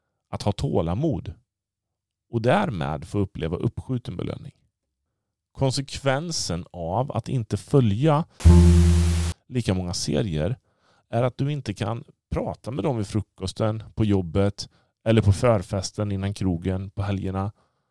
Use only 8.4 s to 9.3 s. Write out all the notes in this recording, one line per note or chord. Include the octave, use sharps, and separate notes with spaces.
E2 F3